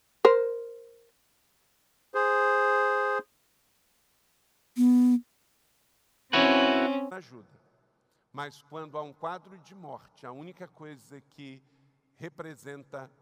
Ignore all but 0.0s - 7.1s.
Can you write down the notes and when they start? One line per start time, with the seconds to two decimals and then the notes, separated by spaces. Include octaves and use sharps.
0.25 A#4 C5
2.14 G#4 C5
4.77 B3
6.33 C4 C#4 E4 F#4 B4